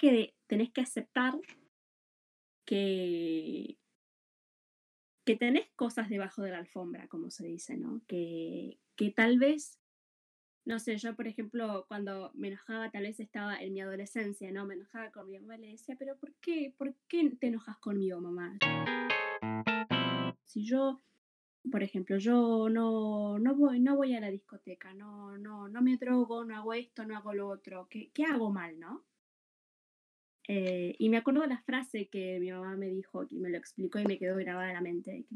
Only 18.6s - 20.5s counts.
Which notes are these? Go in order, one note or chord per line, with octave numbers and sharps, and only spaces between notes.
A#2 D#3 C#4 C#5
B3 G4 G#4 A#4
G#4 A4 C5 C#5 D#5
A2
A3 A#4 A5
B2 F3 G3 C4 E4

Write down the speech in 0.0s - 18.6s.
que, tenés que aceptar que, que tenés cosas debajo de la alfombra, como se dice, ¿no? Que, que tal vez no sé, yo por ejemplo, cuando me enojaba, tal vez estaba en mi adolescencia, ¿no? Me enojaba con mi mamá y le decía, pero ¿por qué? ¿Por qué te enojas conmigo, mamá?